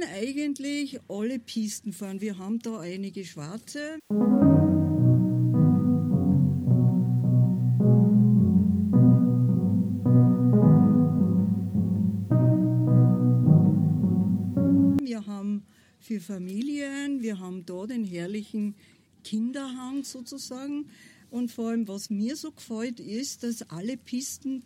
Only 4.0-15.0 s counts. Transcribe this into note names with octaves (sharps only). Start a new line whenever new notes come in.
G#3
B3
C#4
F#2 D#3 F#3 D#4
B2 F#3
G#2 D#3 F#3 B3
F#2 C#3 F#3
B2 F#3
B2 F#3
B2 F#3 G#3
F#2 F#3
B2 F#3 B3
G#2 F#3
B2 F#3 B3
G#3
G#2 D#3 F#3 B3
G#2 F#3
G#2 F#3
B2 F#3 D#4
B2 F#3 B3
G#2 D#3 F#3
G#2 F#3
G#2 F#3 C#4